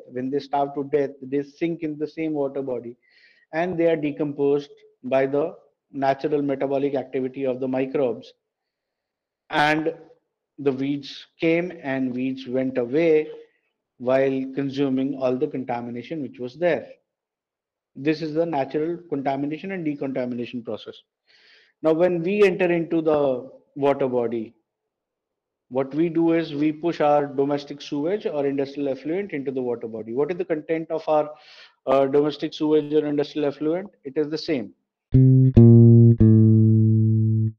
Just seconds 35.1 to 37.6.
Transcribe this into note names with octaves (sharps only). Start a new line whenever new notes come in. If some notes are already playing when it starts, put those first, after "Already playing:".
C3
A#2
A2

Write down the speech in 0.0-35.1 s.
When they starve to death they sink in the same water body and they are decomposed by the natural metabolic activity of the microbes. And the weeds came and weeds went away while consuming all the contamination which was there this is the natural contamination and decontamination process now when we enter into the water body what we do is we push our domestic sewage or industrial effluent into the water body. What is the content of our uh, domestic sewage or industrial effluent? It is the same.